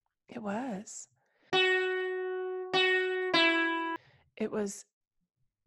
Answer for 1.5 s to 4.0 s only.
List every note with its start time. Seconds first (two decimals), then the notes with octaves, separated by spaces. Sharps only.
1.53 F#4
2.73 F#4
3.34 E4